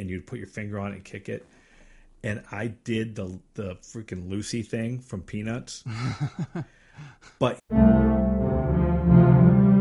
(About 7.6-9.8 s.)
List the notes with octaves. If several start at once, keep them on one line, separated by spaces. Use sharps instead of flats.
C2 C3 A3
D2 C3
F3
D2 C3 F3
G3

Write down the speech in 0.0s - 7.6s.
and you'd put your finger on it and kick it. And I did the the freaking Lucy thing from Peanuts. but